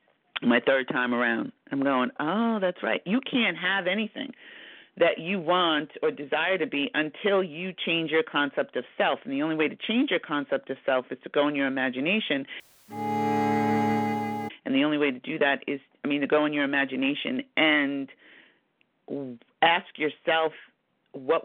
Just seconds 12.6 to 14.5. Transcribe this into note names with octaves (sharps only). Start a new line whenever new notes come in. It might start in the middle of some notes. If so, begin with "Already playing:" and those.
A2 D3 G#4